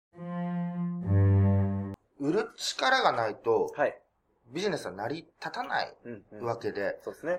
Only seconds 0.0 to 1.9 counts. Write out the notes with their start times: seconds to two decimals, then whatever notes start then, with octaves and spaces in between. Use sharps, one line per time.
0.16 F3
1.04 G2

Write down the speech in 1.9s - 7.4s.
売る力がないと、はい。ビジネスは成り立たないうんうんわけで、そうですね。